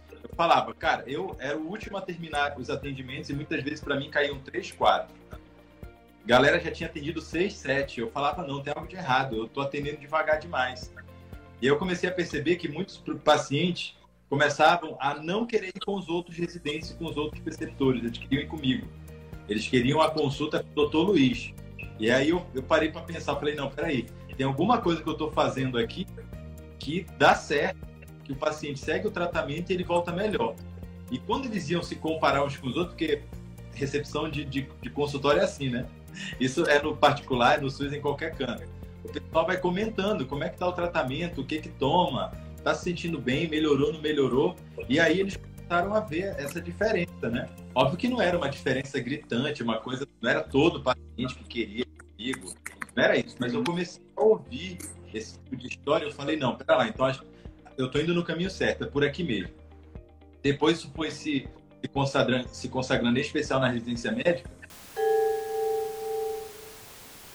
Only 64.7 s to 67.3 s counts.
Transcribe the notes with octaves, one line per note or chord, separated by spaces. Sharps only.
G#4 A4 G5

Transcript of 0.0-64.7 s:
Eu falava, cara, eu era o último a terminar os atendimentos e muitas vezes para mim caíam três, quatro. Galera já tinha atendido seis, sete. Eu falava, não, tem algo de errado, eu tô atendendo devagar demais. E eu comecei a perceber que muitos pacientes começavam a não querer ir com os outros residentes e com os outros preceptores, eles queriam ir comigo. Eles queriam a consulta com o doutor Luiz. E aí eu, eu parei para pensar, falei, não, peraí, tem alguma coisa que eu estou fazendo aqui que dá certo, que o paciente segue o tratamento e ele volta melhor. E quando eles iam se comparar uns com os outros, porque recepção de, de, de consultório é assim, né? Isso é no particular, no SUS, em qualquer canto. O pessoal vai comentando como é que está o tratamento, o que que toma, está se sentindo bem, melhorou, não melhorou. E aí eles começaram a ver essa diferença, né? Óbvio que não era uma diferença gritante, uma coisa, não era todo paciente que queria comigo, não era isso. Mas eu comecei a ouvir esse tipo de história, eu falei, não, pera lá, então eu estou indo no caminho certo, é por aqui mesmo. Depois isso foi se, se, consagrando, se consagrando em especial na residência médica,